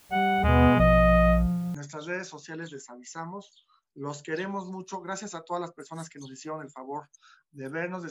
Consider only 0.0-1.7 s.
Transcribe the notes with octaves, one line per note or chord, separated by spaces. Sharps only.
G3 F#5
D#2 B2 G#3 B3
A#1 F3 D#5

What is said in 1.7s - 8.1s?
nuestras redes sociales les avisamos, los queremos mucho, gracias a todas las personas que nos hicieron el favor de vernos, de